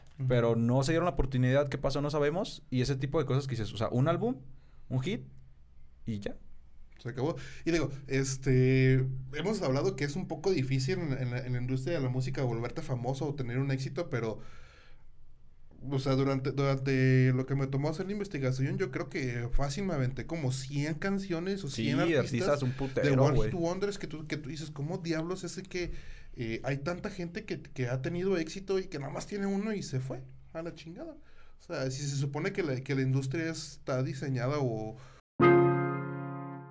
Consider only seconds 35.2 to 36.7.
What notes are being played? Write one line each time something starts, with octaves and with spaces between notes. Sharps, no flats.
C#3 F3 F4 D#6 G6 C7